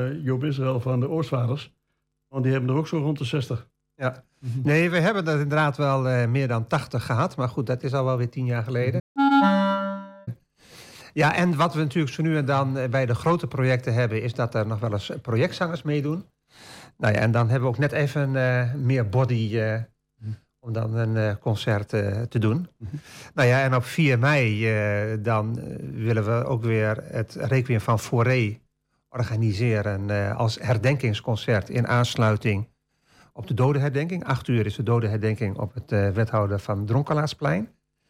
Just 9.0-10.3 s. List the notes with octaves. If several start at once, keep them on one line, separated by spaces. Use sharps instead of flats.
C#4
C#4
G3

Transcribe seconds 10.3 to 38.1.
Mm -hmm. Ja, en wat we natuurlijk zo nu en dan bij de grote projecten hebben... is dat er nog wel eens projectzangers meedoen. Nou ja, en dan hebben we ook net even uh, meer body... -hmm. om dan een concert te doen. Nou ja, en op 4 mei dan willen we ook weer het Requiem van Fauré organiseren... als herdenkingsconcert in aansluiting op de dodenherdenking. Acht uur is de dodenherdenking op het wethouder van Dronkelaasplein.